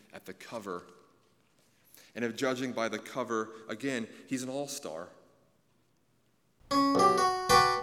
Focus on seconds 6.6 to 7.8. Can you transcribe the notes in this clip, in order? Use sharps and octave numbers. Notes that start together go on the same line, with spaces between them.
C#4
B1 G4
F#4
F#4 B4 G5 A5 D6